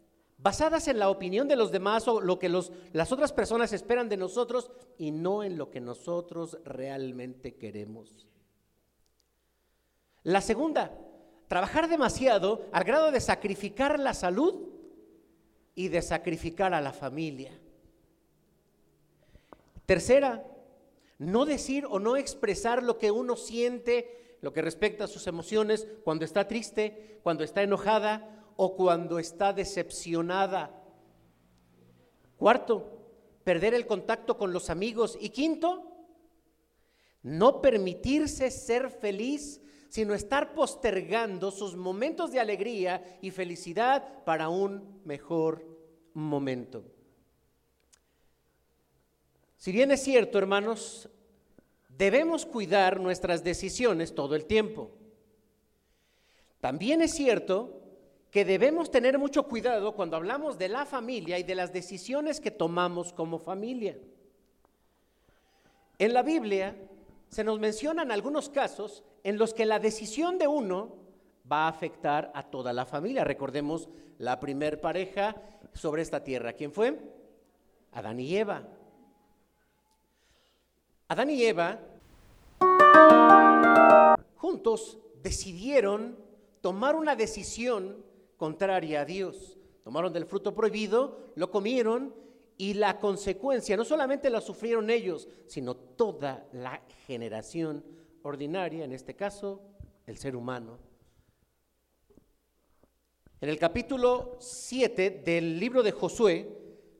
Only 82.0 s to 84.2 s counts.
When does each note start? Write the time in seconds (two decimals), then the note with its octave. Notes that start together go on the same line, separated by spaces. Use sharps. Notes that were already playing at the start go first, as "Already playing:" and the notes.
82.61 F#4
82.79 D5
82.94 D#4
83.10 A#3
83.29 G4
83.63 F5
83.75 E5
83.90 D#5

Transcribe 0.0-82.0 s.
basadas en la opinión de los demás o lo que las otras personas esperan de nosotros y no en lo que nosotros realmente queremos. La segunda, trabajar demasiado al grado de sacrificar la salud y de sacrificar a la familia. Tercera, no decir o no expresar lo que uno siente, lo que respecta a sus emociones cuando está triste, cuando está enojada o cuando está decepcionada. Cuarto, perder el contacto con los amigos. Y quinto, no permitirse ser feliz sino estar postergando sus momentos de alegría y felicidad para un mejor momento. Si bien es cierto, hermanos, debemos cuidar nuestras decisiones todo el tiempo. También es cierto que debemos tener mucho cuidado cuando hablamos de la familia y de las decisiones que tomamos como familia. En la Biblia se nos mencionan algunos casos en los que la decisión de uno va a afectar a toda la familia. Recordemos la primer pareja sobre esta tierra. ¿Quién fue? Adán y Eva. Adán y Eva